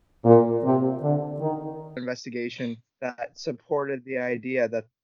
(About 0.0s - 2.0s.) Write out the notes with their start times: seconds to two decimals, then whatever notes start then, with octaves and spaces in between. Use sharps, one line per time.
0.25 A#2
0.63 C3
1.01 D3
1.40 D#3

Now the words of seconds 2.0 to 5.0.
investigation that supported the idea that